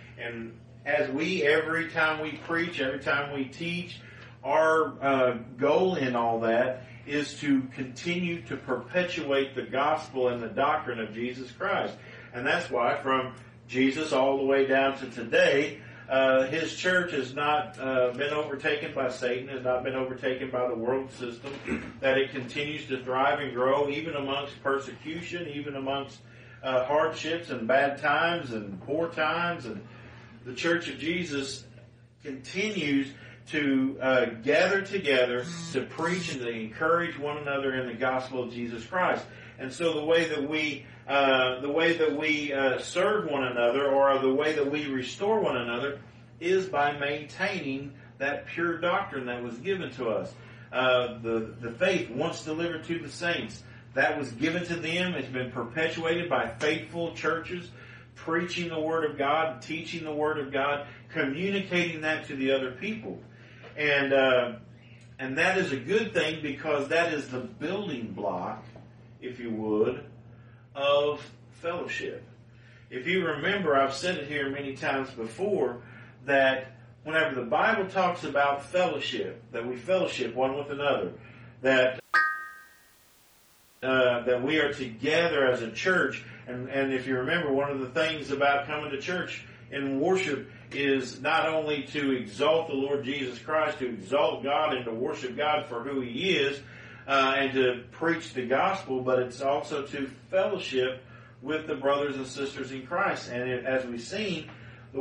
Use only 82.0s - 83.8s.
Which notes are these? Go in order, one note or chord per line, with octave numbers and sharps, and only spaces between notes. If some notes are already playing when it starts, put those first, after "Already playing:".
D#6 G6 G#6 A#6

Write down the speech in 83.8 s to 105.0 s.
uh, that we are together as a church, and and if you remember, one of the things about coming to church in worship is not only to exalt the Lord Jesus Christ, to exalt God and to worship God for who He is, uh, and to preach the gospel, but it's also to fellowship with the brothers and sisters in Christ. And it, as we've seen, the